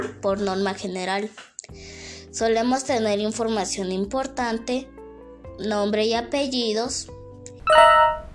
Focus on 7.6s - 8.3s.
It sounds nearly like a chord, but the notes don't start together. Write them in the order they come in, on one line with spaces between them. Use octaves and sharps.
E6 D#5 F#6 A#5 E5